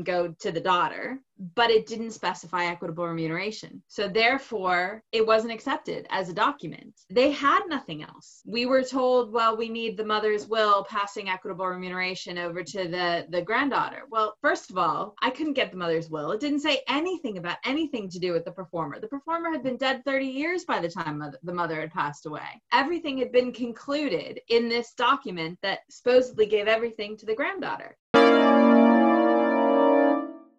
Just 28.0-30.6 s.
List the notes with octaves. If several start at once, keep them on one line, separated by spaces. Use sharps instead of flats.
A#3 C#4 D#4 E4 D5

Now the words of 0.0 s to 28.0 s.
go to the daughter but it didn't specify equitable remuneration. So therefore, it wasn't accepted as a document. They had nothing else. We were told, well, we need the mother's will passing equitable remuneration over to the the granddaughter. Well, first of all, I couldn't get the mother's will. It didn't say anything about anything to do with the performer. The performer had been dead 30 years by the time the mother had passed away. Everything had been concluded in this document that supposedly gave everything to the granddaughter.